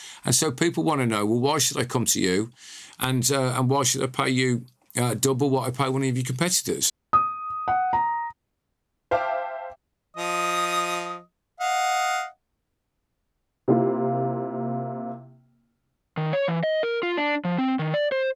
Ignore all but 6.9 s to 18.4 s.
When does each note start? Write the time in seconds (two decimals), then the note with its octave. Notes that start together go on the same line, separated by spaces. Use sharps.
7.13 D#6
7.68 F#5
7.93 A#5
9.11 C5 E5 F5 G5 A5 D6
10.17 F3 D#5 D#6
11.60 D#5 F5 F#5
13.68 C3 A#3 E4 F4
16.17 D#3
16.33 C#5
16.48 E3
16.63 D#5
16.83 A#4
17.03 F4
17.17 D4
17.44 F3
17.58 C4
17.79 D#3
17.94 D5
18.12 C5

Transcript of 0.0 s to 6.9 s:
And so people want to know, well, why should I come to you? And, uh, and why should I pay you uh, double what I pay one of your competitors?